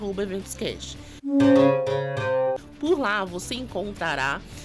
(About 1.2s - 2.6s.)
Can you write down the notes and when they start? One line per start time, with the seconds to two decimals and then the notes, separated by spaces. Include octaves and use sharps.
1.24 C#4
1.40 C3
1.56 C#3
1.87 C#3
2.17 C3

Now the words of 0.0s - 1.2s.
eventoscast.